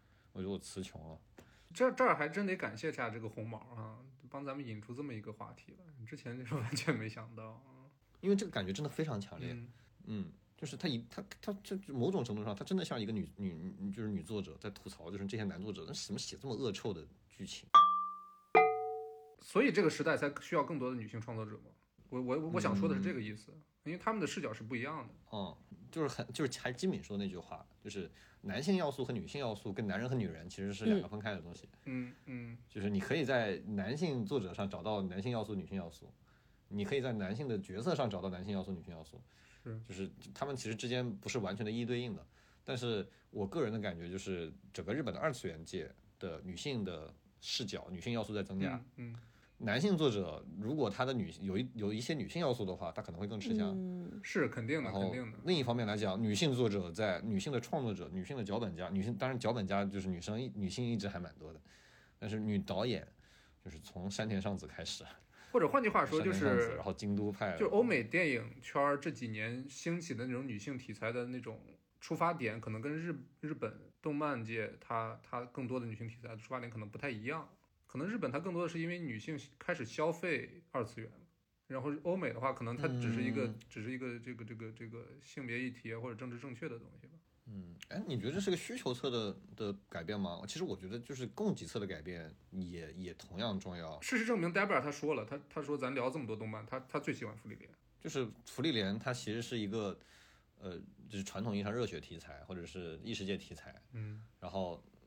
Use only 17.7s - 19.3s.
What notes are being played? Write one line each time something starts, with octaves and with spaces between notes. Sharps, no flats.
D6
A4 F#5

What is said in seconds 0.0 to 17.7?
我觉得我词穷了。这这儿还真得感谢一下这个红毛啊，帮咱们引出这么一个话题了。之前就是完全没想到啊。因为这个感觉真的非常强烈，嗯嗯，就是他一他他这就某种程度上，他真的像一个女女女就是女作者在吐槽，就是这些男作者那怎么写这么恶臭的剧情？